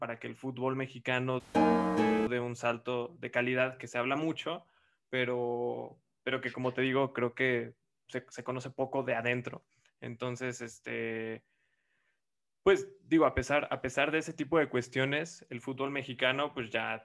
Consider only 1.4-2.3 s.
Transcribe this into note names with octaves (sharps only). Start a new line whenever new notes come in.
F#2 A#3 D#4 G#5
A3 E4 G#4 A4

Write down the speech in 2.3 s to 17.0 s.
dé un salto de calidad que se habla mucho, pero, pero que como te digo, creo que se, se conoce poco de adentro. Entonces, este, pues digo, a pesar, a pesar de ese tipo de cuestiones, el fútbol mexicano pues ya